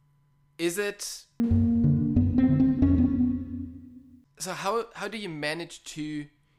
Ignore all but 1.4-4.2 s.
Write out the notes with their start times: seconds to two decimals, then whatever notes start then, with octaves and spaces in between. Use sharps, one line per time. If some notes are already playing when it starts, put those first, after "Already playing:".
Already playing: A#3
1.51 F#2
1.84 D3
2.16 F#2 B3
2.38 C4
2.49 D3
2.60 C4
2.82 F2 C#4
2.98 B3